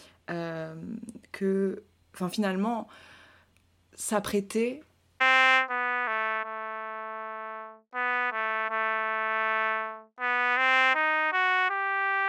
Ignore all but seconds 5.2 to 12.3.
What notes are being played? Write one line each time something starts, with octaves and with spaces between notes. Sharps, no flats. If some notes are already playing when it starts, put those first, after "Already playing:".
Already playing: C4
B3
A3
A3
B3
A3
A3
B3
C4
D#4
F#4
G4